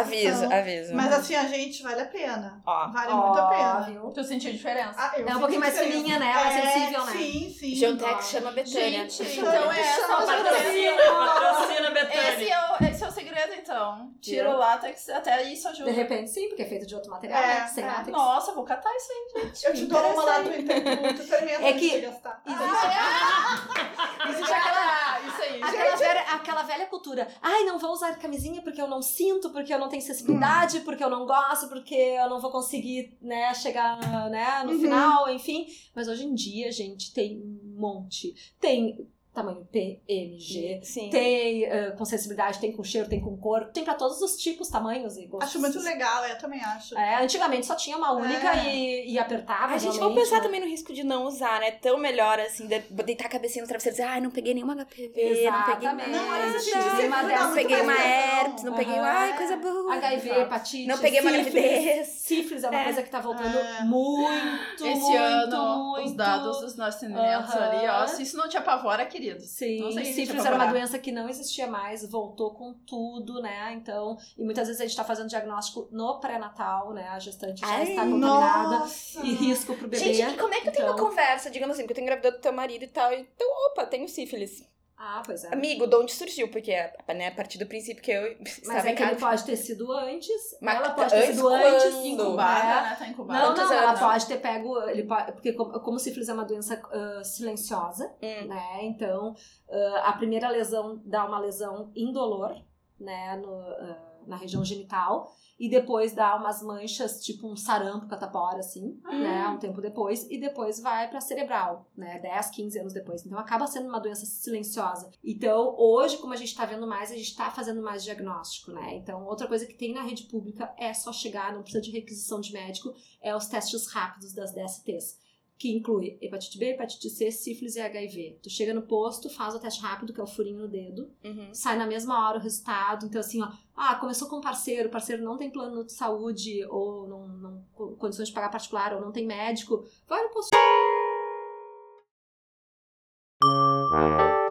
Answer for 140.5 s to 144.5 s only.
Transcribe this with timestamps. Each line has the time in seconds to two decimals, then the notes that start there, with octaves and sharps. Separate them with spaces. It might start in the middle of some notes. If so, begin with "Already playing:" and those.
140.52 G#4 A#4 B4 C#5
143.42 C#3 D6
143.89 D#2
144.19 G4 A4 D5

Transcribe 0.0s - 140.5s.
Aviso, aviso. Mas assim, a gente, vale a pena. Ó, Vale Ó, muito a pena. viu? Tu sentiu diferença? Ah, eu É um pouquinho mais fininha, né? Ela é sensível, né? Sim, sim. Geotex chama Betânia. Gente, então é essa. Patrocina, patrocina, Betânia. Esse é, o, esse é o segredo, então. Tira o látex, até isso ajuda. De repente, sim, porque é feito de outro material, É, né? Sem é. látex. Nossa, vou catar isso aí, gente. Eu te dou uma lá, tu, tu, tu experimenta É que- de gastar. Existe aquela. Isso aí, gente. Aquela velha, aquela velha cultura. Ai, não vou usar camisinha porque eu não sinto, porque eu não tenho sensibilidade, porque eu não gosto, porque eu não vou conseguir, né, chegar, né, no Uhum. final, enfim. Mas hoje em dia, gente, tem um monte. Tem tamanho P, M, G. Sim. Tem eh, com sensibilidade, tem com cheiro, tem com cor. Tem pra todos os tipos, tamanhos e gostos. Acho muito legal, eu também acho. É, antigamente só tinha uma única É. e, e apertava. A gente vai pensar né? também no risco de não usar, né? Tão melhor assim, de- deitar a cabecinha no travesseiro e dizer, ai, não peguei nenhuma HPV, não peguei Exatamente. nada. Não, gente sempre uma dá dessas, Não peguei uma herpes, não peguei, Aham. ai, coisa boa. HIV, hepatite. Não peguei uma gravidez. Sífilis é uma É. coisa que tá voltando É. muito, Esse muito, ano, muito. os dados dos nascimentos ali, ó. Se isso não te apavora, querido. Sim, Não sei se sífilis era uma doença que não existia mais, voltou com tudo, né? Então, e muitas vezes a gente tá fazendo diagnóstico no pré-natal, né? A gestante já Ai, está contaminada Nossa. e risco pro bebê. Gente, e como é que eu tenho uma Então- conversa, digamos assim, porque eu tô engravidando do teu marido e tal, então, opa, tenho sífilis. Ah, pois é. Amigo, de onde surgiu? Porque, né, a partir do princípio que eu Mas estava é em que ele pode ter sido antes, Mas ela pode ter antes sido antes. quando? Incubada, né? né? Tá incubada. Não, não, ela anos? pode ter pego, ele pode, porque como, como sífilis é uma doença ah, silenciosa, Hum. né? Então, ah, a primeira lesão dá uma lesão indolor, né, no, ah, na região genital, e depois dá umas manchas, tipo um sarampo catapora, assim, né, um tempo depois, e depois vai pra cerebral, né, 10, 15 anos depois. Então, acaba sendo uma doença silenciosa. Então, hoje, como a gente tá vendo mais, a gente tá fazendo mais diagnóstico, né? Então, outra coisa que tem na rede pública é só chegar, não precisa de requisição de médico, é os testes rápidos das DSTs que inclui hepatite B, hepatite C, sífilis e HIV. Tu chega no posto, faz o teste rápido, que é o furinho no dedo, Uhum. sai na mesma hora o resultado. Então, assim, ó, ah, começou com um parceiro, o parceiro não tem plano de saúde, ou não, não co- condições de pagar particular, ou não tem médico, vai no posto